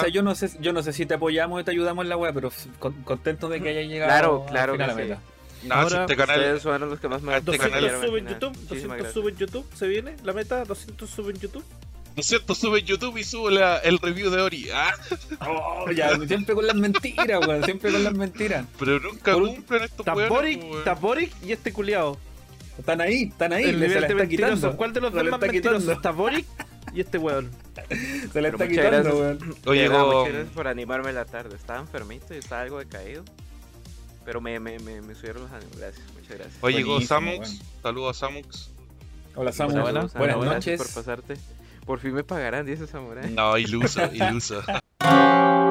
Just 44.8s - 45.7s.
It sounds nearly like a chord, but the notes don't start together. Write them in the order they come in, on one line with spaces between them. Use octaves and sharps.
F#4 F3 C#4 G4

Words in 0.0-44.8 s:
O sea, yo no sé, yo no sé si te apoyamos y te ayudamos en la web, pero con- contento de que haya llegado Claro, al claro final que a la sí. meta. No, Ahora, este canal. Ustedes fueron los que más me Este 200 canal- apoyaron al sube en. YouTube, Muchísimas 200 gracias. sube en YouTube, se viene la meta, 200 sube en YouTube. ¿No es cierto? Sube en YouTube y sube la- el review de Ori. Ah, Oh, ya, siempre con las mentiras, weón, siempre con las mentiras. pero nunca Por- cumplen estos Está weones, Boric, weón. está Boric y este culiao. Están ahí, están ahí, el le- se la está. ¿Cuál de los dos más está mentirosos? quitando. Está Boric y este weón. Se Pero está muchas quitando, gracias. weón. Oye, llegó. muchas gracias por animarme la tarde. Estaba enfermito y estaba algo decaído. Pero me, me, me, me subieron los ánimos. Gracias, muchas gracias. Oye, llegó Samux. Saludos a Samux. Hola Samu, Buenas, buenas, buenas, buenas Gracias noches. por pasarte. Por fin me pagarán, dice Samurai. No, iluso, iluso.